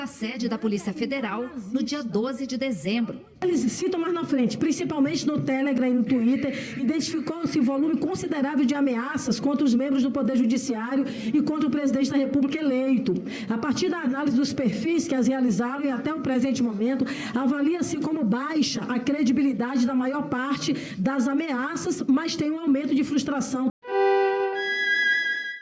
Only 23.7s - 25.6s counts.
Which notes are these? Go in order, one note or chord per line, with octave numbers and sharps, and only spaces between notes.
G4 B4
G#6 B6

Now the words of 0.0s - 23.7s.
à sede da Polícia Federal no dia 12 de dezembro. Eles citam mais na frente, principalmente no Telegram e no Twitter, identificou-se volume considerável de ameaças contra os membros do Poder Judiciário e contra o presidente da República eleito. A partir da análise dos perfis que as realizaram e até o presente momento, avalia-se como baixa a credibilidade da maior parte das ameaças, mas tem um aumento de frustração